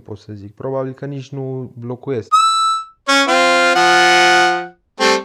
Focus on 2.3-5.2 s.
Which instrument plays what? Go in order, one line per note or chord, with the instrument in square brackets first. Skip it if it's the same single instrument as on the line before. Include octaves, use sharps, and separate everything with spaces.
[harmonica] E6
C#4 C#5
C4 F4
F3 F#5
G3 A3 C4